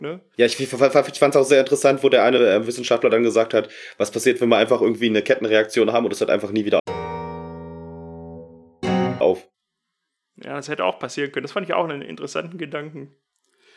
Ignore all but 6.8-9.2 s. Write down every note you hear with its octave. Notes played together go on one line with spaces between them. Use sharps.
E2 A#4
B2 F#3 C4 F#4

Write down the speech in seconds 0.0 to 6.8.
ne? Ja, ich, ich fand es auch sehr interessant, wo der eine äh, Wissenschaftler dann gesagt hat, was passiert, wenn wir einfach irgendwie eine Kettenreaktion haben und es hört einfach nie wieder